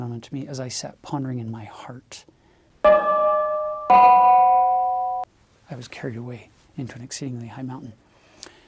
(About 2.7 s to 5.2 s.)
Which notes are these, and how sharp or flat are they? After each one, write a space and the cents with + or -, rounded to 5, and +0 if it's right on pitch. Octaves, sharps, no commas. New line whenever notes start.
D#5 -35 G#5 +0 D6 +0
C5 +0 F#5 +0 B5 +0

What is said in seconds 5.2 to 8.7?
I was carried away into an exceedingly high mountain.